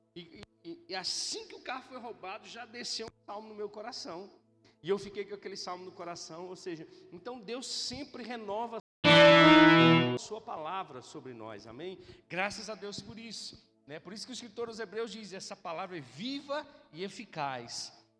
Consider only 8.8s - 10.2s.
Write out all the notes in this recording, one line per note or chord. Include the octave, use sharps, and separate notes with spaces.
E3 D4
D#4
B2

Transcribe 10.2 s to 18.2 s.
sua palavra sobre nós, amém? Graças a Deus por isso. Né? Por isso que o escritor dos Hebreus diz: essa palavra é viva e eficaz.